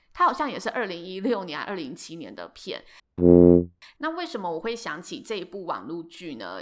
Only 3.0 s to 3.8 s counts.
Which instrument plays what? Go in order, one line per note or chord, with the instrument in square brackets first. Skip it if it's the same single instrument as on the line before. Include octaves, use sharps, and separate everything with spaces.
[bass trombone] F2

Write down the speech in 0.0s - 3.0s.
它好像也是二零一六年、二零一七年的片。